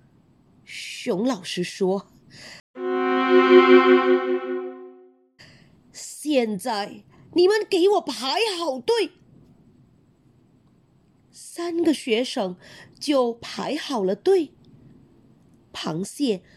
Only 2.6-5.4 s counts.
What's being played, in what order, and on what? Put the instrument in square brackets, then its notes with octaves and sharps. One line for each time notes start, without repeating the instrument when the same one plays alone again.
[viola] C4 F#4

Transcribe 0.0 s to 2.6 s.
熊老师说